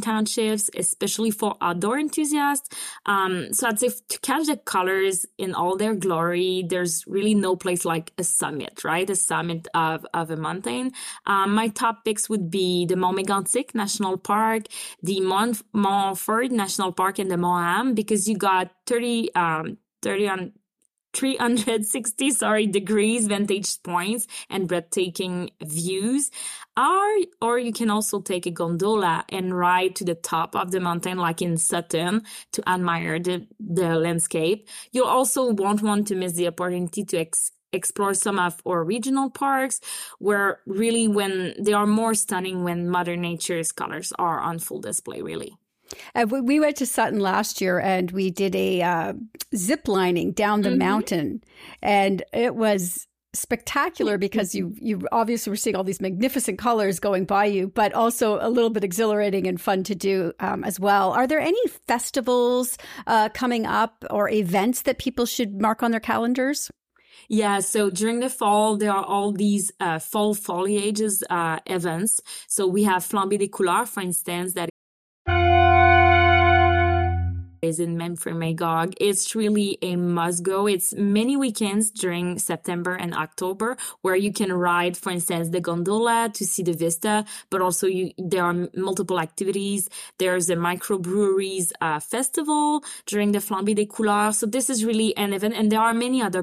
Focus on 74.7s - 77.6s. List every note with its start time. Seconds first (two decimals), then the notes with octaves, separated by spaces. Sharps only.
75.27 F2 F4 F#5